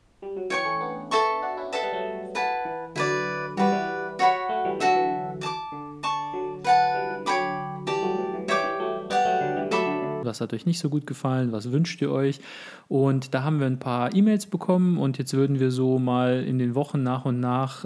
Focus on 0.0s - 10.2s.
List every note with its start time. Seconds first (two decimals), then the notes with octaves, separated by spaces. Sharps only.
0.22 G3
0.36 F#3
0.50 E3 C#5 G5 C#6
0.65 A3 C#4
0.81 B3 D4
1.11 A4 E5 A5 C#6
1.42 D4 F#4
1.57 C#4 E4
1.73 B3 D4 A4 E5 A5
1.83 G3 B3
1.93 F#3 A3
2.35 E4 B4 F#5 A5
2.65 E3
2.96 D3 F#3 E4 B4 D5
3.57 E3 G3 F#4 B4 D5
3.72 E3 G3
4.19 F#4 C#5 F#5 B5
4.49 F#3 A3
4.65 E3 G3
4.79 D3 F#3 F#4 A4 E5
4.95 E3
5.41 D5 A5 D6
5.72 D3
6.03 D5 A5 C#6
6.33 D3 F#3
6.64 B4 F#5 A5
6.94 E3 G3
7.10 E3
7.25 D3 F#3 C#5 G5 B5 D6
7.87 E3 G3 G4 D5 A5
8.02 F#3 A3
8.18 E3
8.34 E3
8.48 E3 G3 C#5 E5 G5 D6
8.64 E3 G3
8.79 F#3 A3
9.10 G3 B3 G4 D5 F#5
9.25 F#3 A3
9.41 D3 F#3
9.56 E3 G3
9.71 F#3 A3 A4 E5 B5 D6
9.86 D3 F#3
10.02 D3